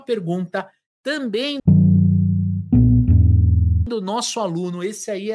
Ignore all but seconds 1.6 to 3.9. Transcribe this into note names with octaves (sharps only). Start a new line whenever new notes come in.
G2 D#3 F#3
B1 E2 A#2 B3
E2 G#2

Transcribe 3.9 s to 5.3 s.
do nosso aluno. Esse aí é